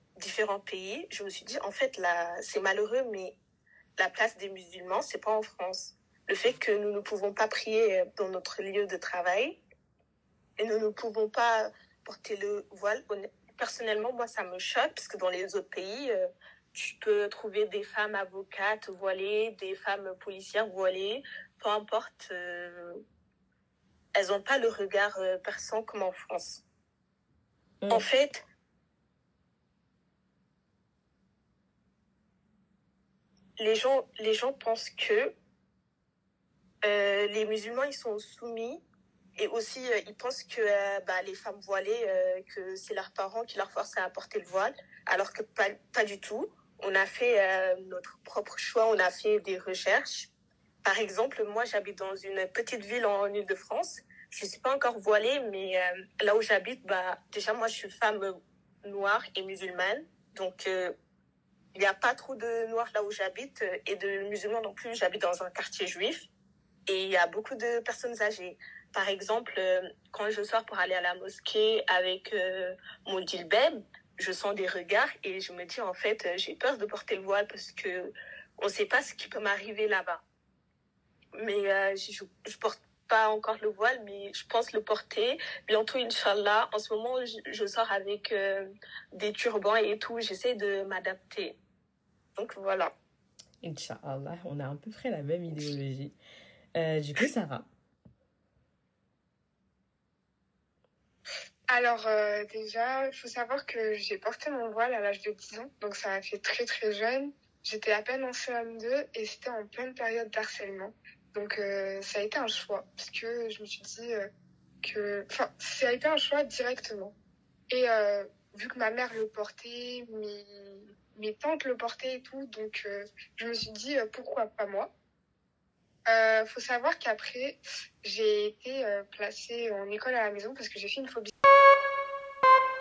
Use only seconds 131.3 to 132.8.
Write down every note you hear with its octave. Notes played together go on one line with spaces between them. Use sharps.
C#5
C5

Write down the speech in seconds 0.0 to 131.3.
différents pays, je me suis dit, en fait, là, c'est malheureux, mais la place des musulmans, c'est pas en France. Le fait que nous ne pouvons pas prier dans notre lieu de travail et nous ne pouvons pas porter le voile. Personnellement, moi, ça me choque parce que dans les autres pays, euh, tu peux trouver des femmes avocates voilées, des femmes policières voilées, peu importe. Euh, elles n'ont pas le regard euh, perçant comme en France. Mm. En fait, les gens, les gens pensent que euh, les musulmans, ils sont soumis et aussi euh, ils pensent que euh, bah, les femmes voilées, euh, que c'est leurs parents qui leur forcent à porter le voile, alors que pas, pas du tout. On a fait euh, notre propre choix, on a fait des recherches. Par exemple, moi, j'habite dans une petite ville en Île-de-France. Je suis pas encore voilée, mais euh, là où j'habite, bah, déjà, moi, je suis femme noire et musulmane. Donc, euh, il n'y a pas trop de noirs là où j'habite euh, et de musulmans non plus. J'habite dans un quartier juif et il y a beaucoup de personnes âgées. Par exemple, euh, quand je sors pour aller à la mosquée avec mon djellab, je sens des regards et je me dis en fait, euh, j'ai peur de porter le voile parce que on sait pas ce qui peut m'arriver là-bas. Mais euh, je, je porte pas encore le voile, mais je pense le porter bientôt, Inch'Allah. En ce moment, je, sors avec euh, des turbans et tout. J'essaie de m'adapter. Donc voilà. Inch'Allah, on a à peu près la même idéologie. Du coup, Sarah. Alors euh, déjà, il faut savoir que j'ai porté mon voile à l'âge de 10 ans, donc ça a fait très très jeune. J'étais à peine en CM2 et c'était en pleine période d'harcèlement. Donc euh, ça a été un choix, parce que je me suis dit euh, que... Enfin, ça a été un choix directement. Et euh, vu que ma mère le portait, mes, mes tantes le portaient et tout, donc euh, je me suis dit pourquoi pas moi? Euh, faut savoir qu'après, j'ai été euh, placée en école à la maison parce que j'ai fait une phobie